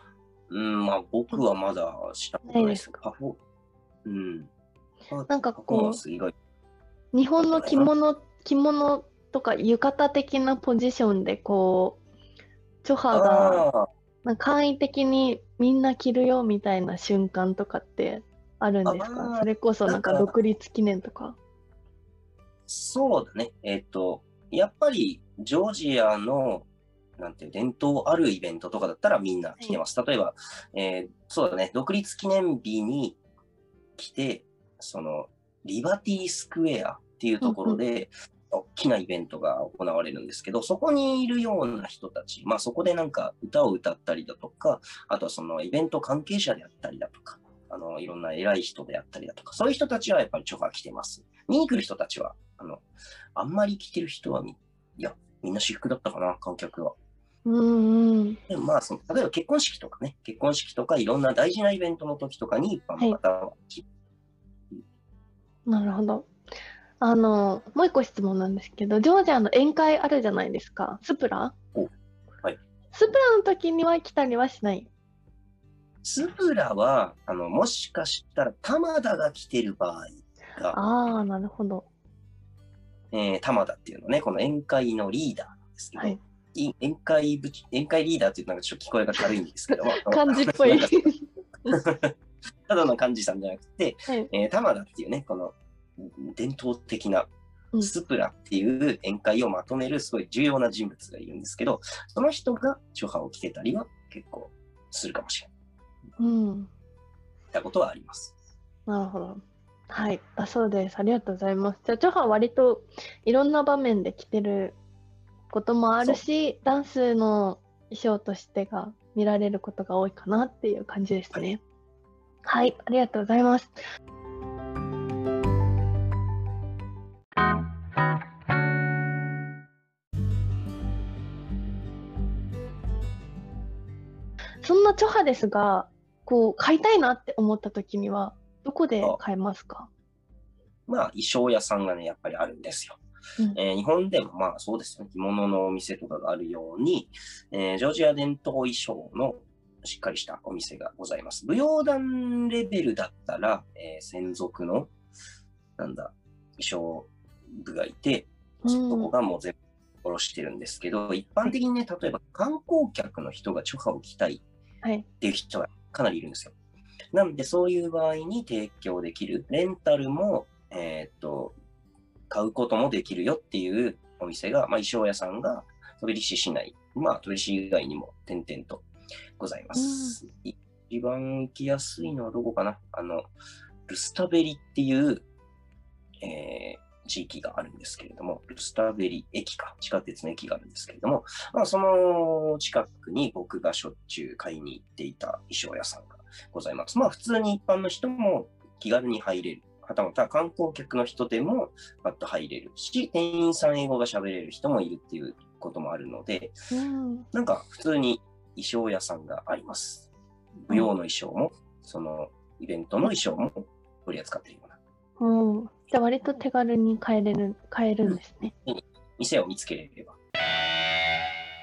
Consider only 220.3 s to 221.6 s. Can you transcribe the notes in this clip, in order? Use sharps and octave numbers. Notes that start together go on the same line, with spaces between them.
E5 F#5